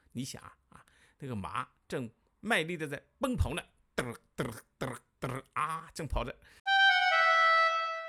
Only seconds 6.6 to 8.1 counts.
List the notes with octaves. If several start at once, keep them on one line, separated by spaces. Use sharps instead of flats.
G5
G5
F#5
F#5
E5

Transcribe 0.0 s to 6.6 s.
你想啊。那个马正卖力的在奔跑呢，嘚嘚嘚嘚啊，正跑着，